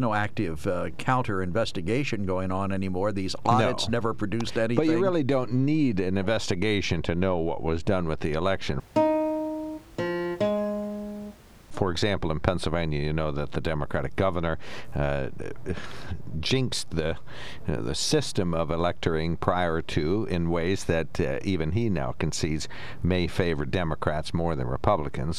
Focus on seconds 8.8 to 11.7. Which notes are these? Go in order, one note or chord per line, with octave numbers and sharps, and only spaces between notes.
D#4
F3
G#3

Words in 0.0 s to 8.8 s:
no active uh, counter investigation going on anymore. These audits never produced anything. But you really don't need an investigation to know what was done with the election.